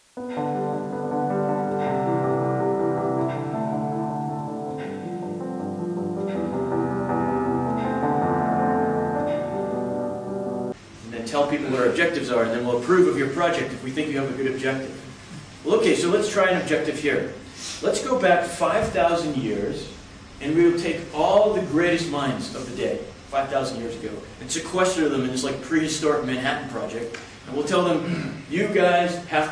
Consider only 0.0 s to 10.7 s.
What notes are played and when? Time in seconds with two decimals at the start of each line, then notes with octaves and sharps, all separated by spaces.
0.17 B3
0.37 D3
0.54 G3
0.73 D3
0.92 B3
1.11 D3
1.30 G3
1.49 D3
1.68 G3
1.86 C3
2.05 E3
2.24 C3
2.42 G3
2.60 C3
2.80 E3
2.97 C3
3.17 E4
3.36 D3
3.53 A3
3.72 D3
3.92 E4
4.10 D3
4.29 A3
4.48 D3
4.66 C4
4.84 G2
5.03 F3
5.22 G2
5.40 C4
5.60 G2
5.79 F3
5.97 G2
6.16 G3
6.35 E2
6.53 C3
6.72 E2
6.91 G3
7.09 E2
7.28 C3
7.46 E2
7.66 A3
7.85 C4
8.02 D3
8.22 F2
8.40 A3
8.59 C4
8.77 D3
8.96 F2
9.15 D4
9.34 B2
9.52 G3
9.71 B2
9.90 D4
10.08 B2
10.27 G3
10.47 B2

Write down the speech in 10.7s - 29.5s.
and then tell people what our objectives are, and then we'll approve of your project if we think you have a good objective. Well, okay, so let's try an objective here. Let's go back 5,000 years, and we will take all the greatest minds of the day, 5,000 years ago, and sequester them in this like prehistoric Manhattan project, and we'll tell them, you guys have